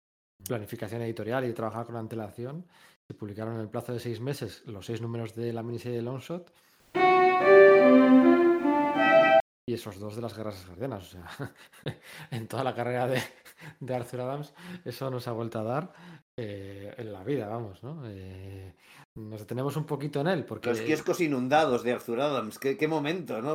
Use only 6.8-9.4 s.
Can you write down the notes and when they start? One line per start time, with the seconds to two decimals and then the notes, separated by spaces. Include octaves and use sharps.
6.96 F#4
7.42 G4 D5
7.83 C4
8.25 F4
8.61 D4
8.95 E5 G5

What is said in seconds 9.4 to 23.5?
y esos dos de las guerras asgardianas. O sea, en toda la carrera de, de Arthur Adams, eso nos ha vuelto a dar eh, en la vida, vamos, ¿no? Eh, nos detenemos un poquito en él, porque. Los kioscos inundados de Arthur Adams, qué, qué momento, ¿no?